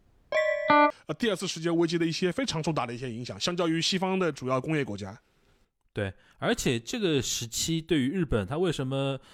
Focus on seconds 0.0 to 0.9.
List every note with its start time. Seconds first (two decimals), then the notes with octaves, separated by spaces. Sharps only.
0.32 D5 D#5 B6
0.70 D4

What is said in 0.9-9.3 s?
呃第二次世界危机的一些非常重大的一些影响，相较于西方的主要工业国家。对，而且这个时期对于日本，它为什么？